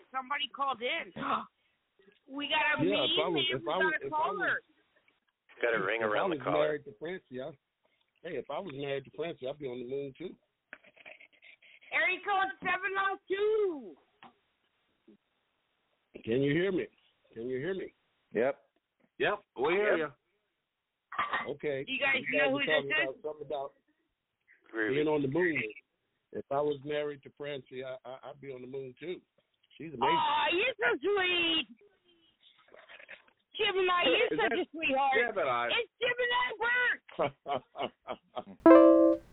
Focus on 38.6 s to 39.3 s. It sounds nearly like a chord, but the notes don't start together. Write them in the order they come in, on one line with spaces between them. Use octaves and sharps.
E4 C5 D5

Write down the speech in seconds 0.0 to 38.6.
Somebody called in. we got a Yeah, if I mean was- man. if We I got a if I was- caller. Got a ring if around I the was collar. married to Francie, I, hey, if I was married to Francie, I'd be on the moon too. Area code seven oh two. Can you hear me? Can you hear me? Yep. Yep, we hear you. Okay. You guys You know were who talking this is? about something about Groovy. being on the moon. If I was married to Francie, I, I, I'd be on the moon too. She's amazing. Oh, you're so sweet. Gemini, you're Is such that- a sweetheart. Gemini. It's Gemini Burke.